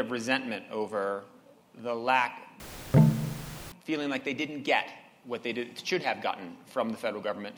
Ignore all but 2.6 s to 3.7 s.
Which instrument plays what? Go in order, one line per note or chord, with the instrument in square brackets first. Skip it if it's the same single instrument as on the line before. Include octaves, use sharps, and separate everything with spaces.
[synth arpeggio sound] C3 D#3 A3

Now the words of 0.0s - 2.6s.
of resentment over the lack